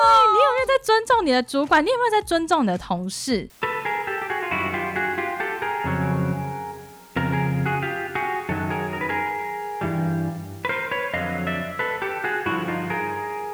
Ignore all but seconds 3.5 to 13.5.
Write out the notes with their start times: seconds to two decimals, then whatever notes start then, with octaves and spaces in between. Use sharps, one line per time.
3.63 A4 B4
3.85 G#4 A#4
4.07 G4 A4
4.22 G4
4.30 F#4 G#4
4.42 F4
4.51 F#2 D#3 G3 E4 F#4
4.74 F4 G4
4.96 F#4 G#4
5.18 F4 G4
5.40 G4 A4
5.62 G#4 A#4
5.84 F2 C#3 F#3
7.16 F2 C#3 A#4
7.32 G#4 A#4
7.66 F#4 G#4
7.82 F4 G4
8.15 F#4 G#4
8.49 F#2 D#3 F#3 A4
8.70 G#4 A#4
8.93 A#4
9.01 B4
9.09 G#4 A#4
9.81 G2 E3 G3
10.65 B4
10.69 A#4 C5
10.91 B4 C#5
11.14 F2 D3 F#3 D#5 F5
11.47 D5 E5
11.79 A4 B4
12.02 G4 A4
12.24 F#4 G#4
12.46 G2 D3 F3 E4 F#4
12.68 D#4 F4
12.90 G#4 A#4